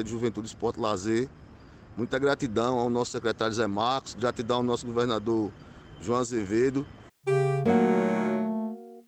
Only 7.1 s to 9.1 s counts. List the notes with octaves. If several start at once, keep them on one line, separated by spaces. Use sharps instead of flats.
C#3 G4
A#2 D#3 F#3 A3 A#3 F#4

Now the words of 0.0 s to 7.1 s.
de Juventude, Esporte e Lazer. Muita gratidão ao nosso secretário Zé Marcos, gratidão ao nosso governador João Azevedo,